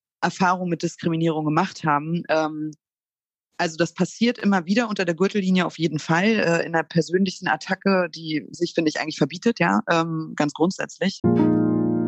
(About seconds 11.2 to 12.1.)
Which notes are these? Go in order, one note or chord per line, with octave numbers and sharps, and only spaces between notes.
A#2 F3 G#3 F4
D#4